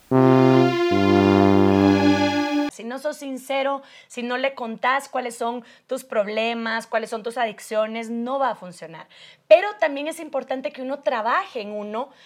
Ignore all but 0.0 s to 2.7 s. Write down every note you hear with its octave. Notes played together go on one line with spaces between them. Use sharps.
C3 F4
G2
D4 G#5